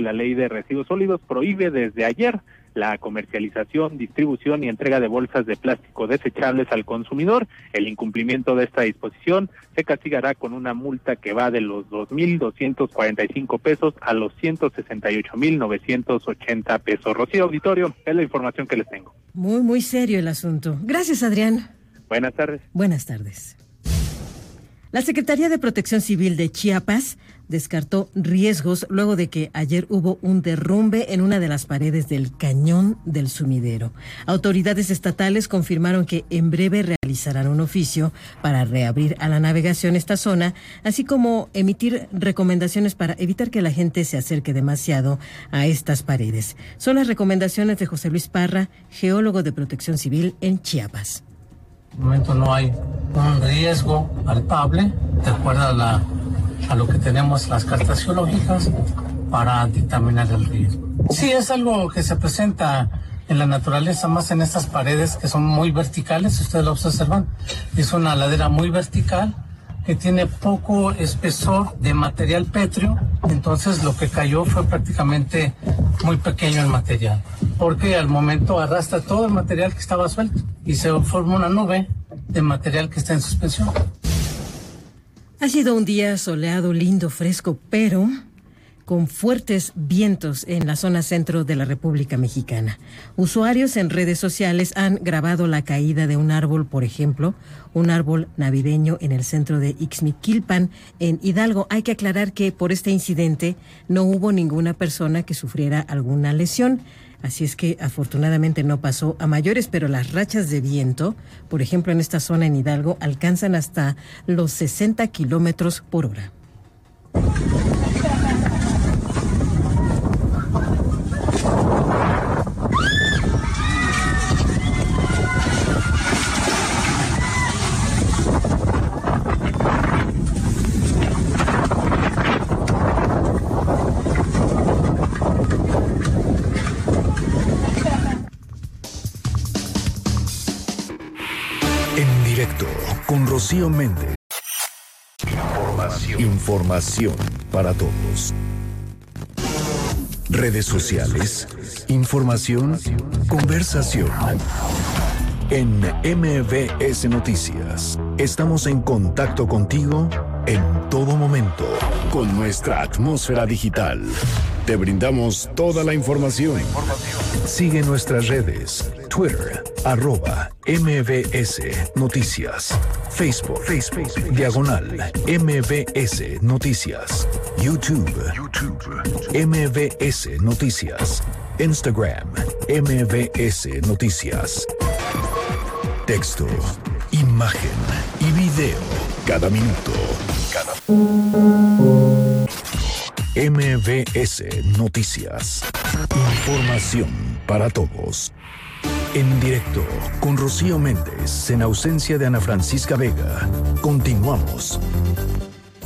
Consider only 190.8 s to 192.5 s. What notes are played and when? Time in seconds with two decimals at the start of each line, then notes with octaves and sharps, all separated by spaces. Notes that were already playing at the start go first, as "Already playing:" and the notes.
190.88 G#3
191.33 G#3
191.79 C3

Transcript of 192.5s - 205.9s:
MBS Noticias. Información para todos. En directo con Rocío Méndez en ausencia de Ana Francisca Vega. Continuamos.